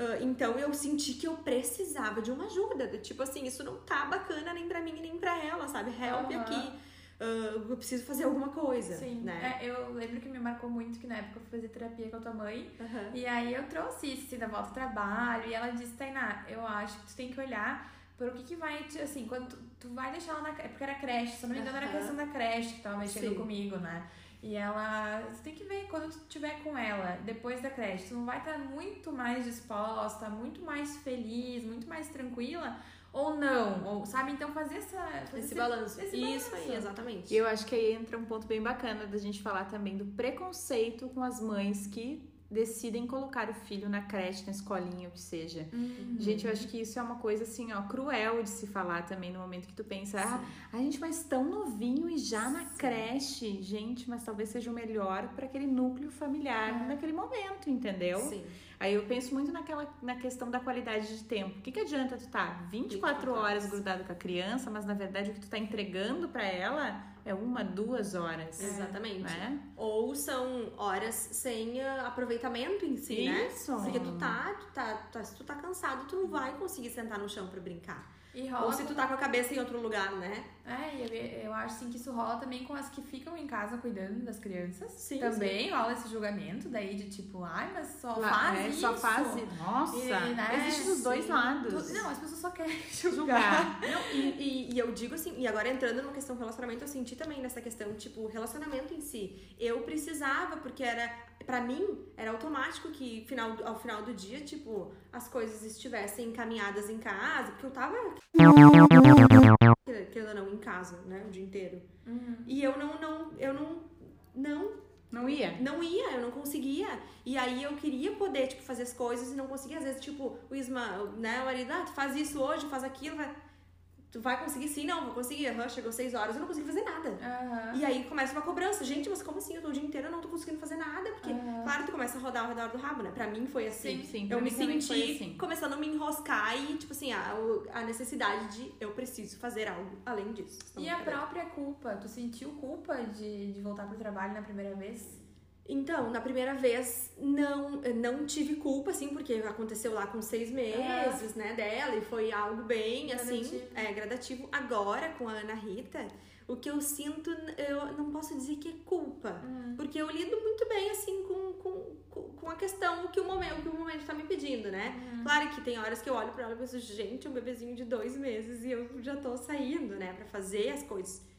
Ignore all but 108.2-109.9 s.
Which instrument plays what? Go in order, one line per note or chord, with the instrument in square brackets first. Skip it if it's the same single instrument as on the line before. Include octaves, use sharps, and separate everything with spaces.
[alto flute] E4
[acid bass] E3 [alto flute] D4
[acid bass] D3
E3
[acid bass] E3 [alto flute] C4
[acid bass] C3 [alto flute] D4
[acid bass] A#2 [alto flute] C4
[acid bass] A2 [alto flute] C4
[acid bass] A2
A#2